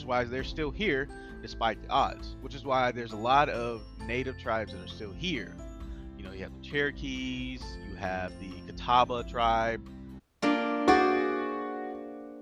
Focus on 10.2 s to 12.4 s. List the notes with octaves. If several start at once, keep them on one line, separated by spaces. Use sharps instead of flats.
A#3 D4 F4
F#4 G#4 C5 D5 F#5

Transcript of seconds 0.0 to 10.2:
why they're still here despite the odds, which is why there's a lot of native tribes that are still here. You know, you have the Cherokees, you have the Catawba tribe